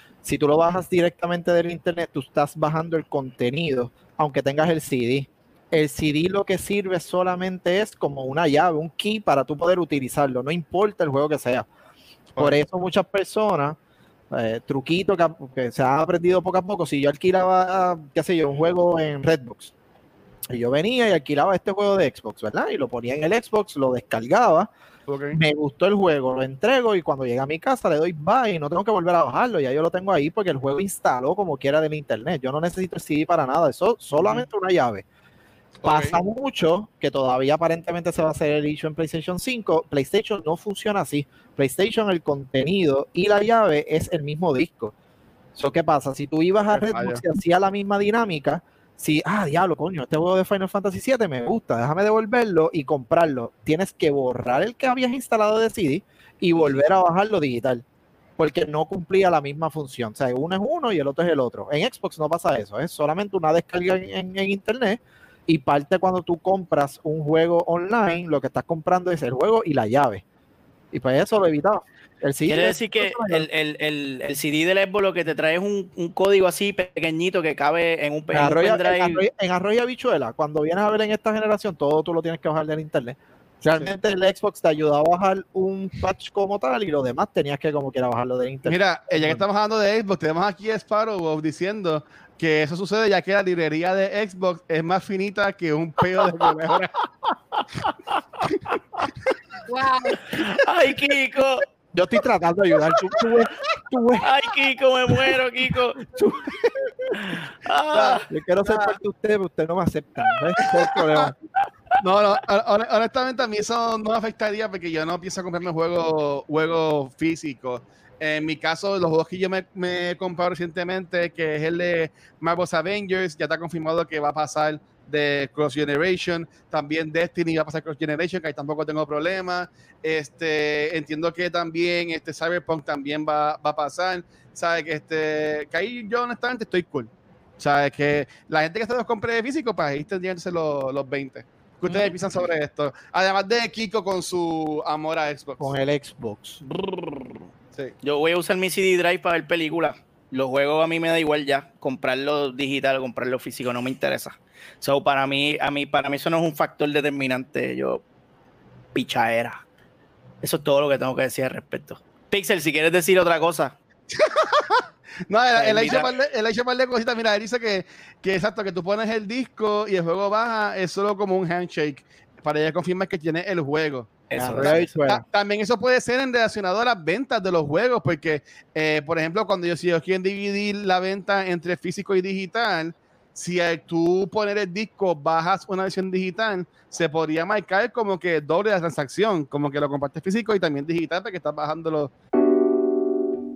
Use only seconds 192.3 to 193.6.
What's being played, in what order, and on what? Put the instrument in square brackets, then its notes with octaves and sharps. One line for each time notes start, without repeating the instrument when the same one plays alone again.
[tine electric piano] B3 D4 F#4 G4 E5 F#5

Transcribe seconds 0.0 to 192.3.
si tú lo bajas directamente del internet, tú estás bajando el contenido, aunque tengas el CD. El CD lo que sirve solamente es como una llave, un key para tú poder utilizarlo, no importa el juego que sea. Por eso muchas personas, eh, truquito que, que se ha aprendido poco a poco, si yo alquilaba, qué sé yo, un juego en Redbox, y yo venía y alquilaba este juego de Xbox, ¿verdad? Y lo ponía en el Xbox, lo descargaba, me gustó el juego, lo entrego y cuando llega a mi casa le doy buy y no tengo que volver a bajarlo, ya yo lo tengo ahí porque el juego instaló como quiera del internet. Yo no necesito el CD para nada, eso solamente una llave. Pasa mucho que todavía aparentemente se va a hacer el issue en PlayStation 5. PlayStation no funciona así. PlayStation, el contenido y la llave es el mismo disco. Eso qué pasa? Si tú ibas a Redbox y hacía la misma dinámica, si, ah, diablo, coño, este juego de Final Fantasy VII me gusta, déjame devolverlo y comprarlo. Tienes que borrar el que habías instalado de CD y volver a bajarlo digital. Porque no cumplía la misma función. O sea, uno es uno y el otro es el otro. En Xbox no pasa eso. Es solamente una descarga en, internet y parte cuando tú compras un juego online, lo que estás comprando es el juego y la llave. Y pues eso lo evitaba. El CD Quiere decir que el, el, el, el CD del Xbox lo que te trae es un, un código así pequeñito que cabe en un, en en un Arroyo, en pendrive. Arroyo- en Arroyo Habichuela, cuando vienes a ver en esta generación, todo tú lo tienes que bajar del internet. Realmente el Xbox te ayudaba a bajar un patch como tal y lo demás tenías que como quiera bajarlo del internet. Mira, eh, ya que estamos hablando de Xbox, tenemos aquí a Sparrow diciendo que eso sucede ya que la librería de Xbox es más finita que un peo de. Wow. Ay, Kiko. Yo estoy tratando de ayudar. Tú, tú Ay, Kiko, me muero, Kiko. Ah, yo quiero ser parte de usted, pero usted no me acepta. ¿ves? Ese es el problema. No, no, hon- honestamente a mí eso no me afectaría porque yo no pienso comprarme juegos juego físicos. En mi caso, los juegos que yo me, me he comprado recientemente, que es el de Marvel's Avengers, ya está confirmado que va a pasar de Cross Generation. También Destiny va a pasar Cross Generation, que ahí tampoco tengo problema. Este, entiendo que también este Cyberpunk también va, va a pasar. Sabe que este, que ahí yo honestamente estoy cool. Sabes que la gente que se los compre de físico, pues ahí tendrían que ser los, los 20. ¿Qué ustedes piensan sobre esto? Además de Kiko con su amor a Xbox. Con el Xbox. Sí. Yo voy a usar mi CD drive para ver películas. Los juegos a mí me da igual ya. Comprarlo digital o comprarlo físico no me interesa. So, para mí, a mí, para mí eso no es un factor determinante. Yo, pichaera. Eso es todo lo que tengo que decir al respecto. Pixel, si quieres decir otra cosa. No, él, ha hecho hecho par de cositas. Mira, él dice que, que exacto, que tú pones el disco y el juego baja, es solo como un handshake para ya confirmar que tiene el juego. Eso. Ta- También eso puede ser en relacionado a las ventas de los juegos, porque, eh, por ejemplo, cuando yo si ellos quieren dividir la venta entre físico y digital, si al tú poner el disco bajas una versión digital, se podría marcar como que doble la transacción, como que lo compartes físico y también digital, porque estás bajándolo